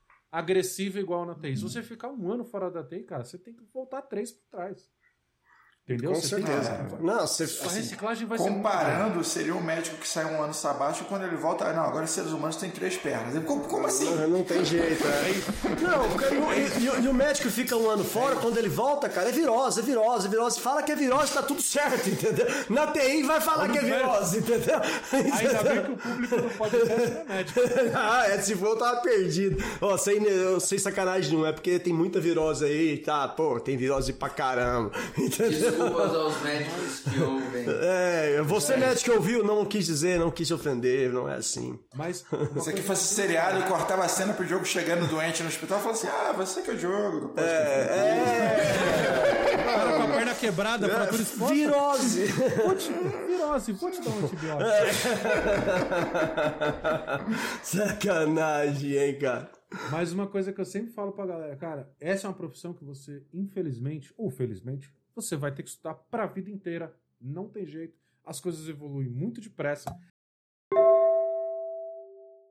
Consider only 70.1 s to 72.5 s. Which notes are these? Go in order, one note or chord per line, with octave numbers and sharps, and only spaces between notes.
G4 E5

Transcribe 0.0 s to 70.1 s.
agressiva igual na TI. Se você ficar um ano fora da TI, cara, você tem que voltar três para trás. Entendeu? Com Você tem certeza. que- Não, você. A assim, reciclagem vai ser Comparando, seria um médico que sai um ano sabático e quando ele volta. ah, Não, agora os seres humanos têm três pernas. Como, como assim? Não tem jeito, é. Não, cara, e, e- e o médico fica um ano fora, quando ele volta, cara, é virose, é virose, é virose. Fala que é virose, tá tudo certo, entendeu? Na TI vai falar que é virose, entendeu? Ainda bem que o público não é médico. ah, é, se for eu tava perdido. Ó, sem, eu- sem sacanagem não é, porque tem muita virose aí, tá? Pô, tem virose pra caramba, entendeu? Desculpas aos médicos que ouvem. É, você médico que ouviu, não quis dizer, não quis ofender, não é assim. Mas Se aqui fosse seriado e cortava a cena pro Diogo chegando doente no hospital, falava assim: Ah, você que é o Diogo. do podcast." cara com a perna quebrada, fratura exposta. Virose! Vou te, virose, vou te dar um antibiótico. Sacanagem, hein, cara? Mas uma coisa que eu sempre falo pra galera, cara, essa é uma profissão que você, infelizmente, ou felizmente, você vai ter que estudar pra vida inteira. Não tem jeito. As coisas evoluem muito depressa.